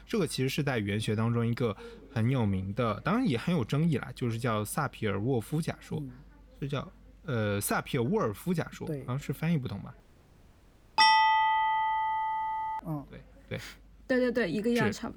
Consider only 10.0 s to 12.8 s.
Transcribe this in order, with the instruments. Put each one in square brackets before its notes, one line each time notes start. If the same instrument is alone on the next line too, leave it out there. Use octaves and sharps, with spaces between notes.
[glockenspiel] A5 D#6 B6 G7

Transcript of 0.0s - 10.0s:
这个其实是在语言学当中一个很有名的，当然也很有争议啦，就是叫萨皮尔沃夫假说，是叫呃萨皮尔沃尔夫假说，好像是翻译不同吧？